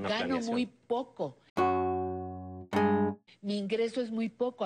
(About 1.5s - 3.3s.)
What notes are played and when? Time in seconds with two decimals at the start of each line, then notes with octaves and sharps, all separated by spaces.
1.57 F#2 F#4
2.73 G2 G#3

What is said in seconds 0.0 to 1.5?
una Gano planeación. muy poco,